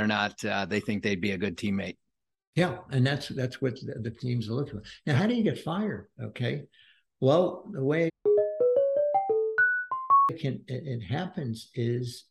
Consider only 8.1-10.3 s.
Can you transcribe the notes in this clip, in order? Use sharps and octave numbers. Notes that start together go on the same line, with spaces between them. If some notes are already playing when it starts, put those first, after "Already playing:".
G#4
D#5
B4
C#5
D5
G5
A4
F#6
C6
C#6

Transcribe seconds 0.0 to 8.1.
or not uh, they think they'd be a good teammate. Yeah, and that's that's what the, the teams are looking for. Now, how do you get fired? Okay, well, the way